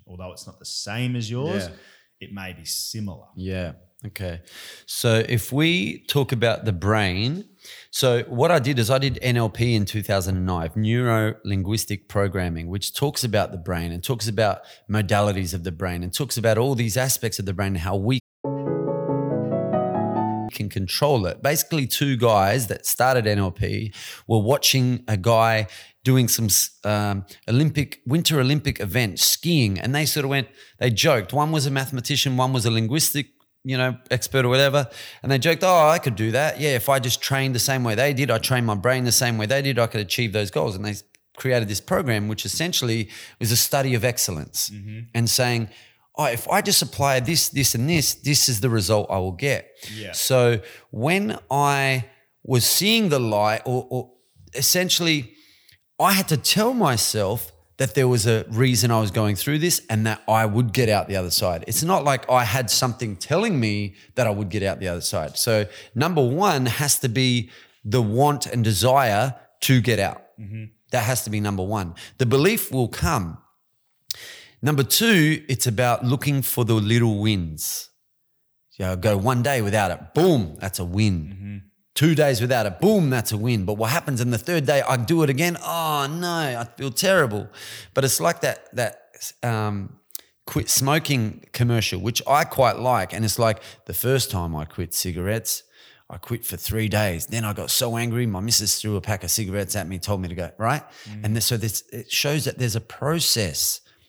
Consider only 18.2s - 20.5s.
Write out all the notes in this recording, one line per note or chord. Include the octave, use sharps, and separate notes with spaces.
C#3 A4 C#5
E3 G#4 B4
E3 A4 C#5
C#3 A4 C#5
A2 B4 D#5
F#3 C#5 E5
F#3 D#5 F#5
A2 E5 G#5
A2 F#5 A5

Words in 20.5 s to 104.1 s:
can control it. Basically, two guys that started NLP were watching a guy doing some um, Olympic winter Olympic event skiing, and they sort of went. They joked. One was a mathematician, one was a linguistic you know, expert or whatever. And they joked, oh, I could do that. Yeah, if I just trained the same way they did, I trained my brain the same way they did, I could achieve those goals. And they created this program, which essentially was a study of excellence mm-hmm. and saying, oh, if I just apply this, this, and this, this is the result I will get. Yeah. So when I was seeing the light, or, or essentially, I had to tell myself that there was a reason I was going through this and that I would get out the other side. It's not like I had something telling me that I would get out the other side. So, number one has to be the want and desire to get out. Mm-hmm. That has to be number one. The belief will come. Number two, it's about looking for the little wins. You know, go one day without it, boom, that's a win. Mm-hmm. Two days without it, boom, that's a win. But what happens in the third day? I do it again. Oh no, I feel terrible. But it's like that that um, quit smoking commercial, which I quite like. And it's like the first time I quit cigarettes, I quit for three days. Then I got so angry, my missus threw a pack of cigarettes at me, told me to go right. And this, so this it shows that there's a process.